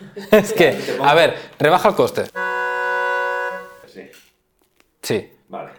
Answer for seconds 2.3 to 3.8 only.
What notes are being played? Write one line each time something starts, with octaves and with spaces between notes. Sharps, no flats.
F#3 B4 C#5